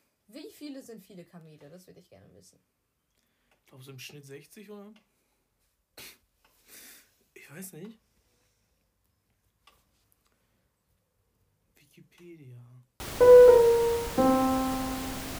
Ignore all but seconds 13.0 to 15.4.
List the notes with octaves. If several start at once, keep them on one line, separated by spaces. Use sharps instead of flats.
B4
A#4
C4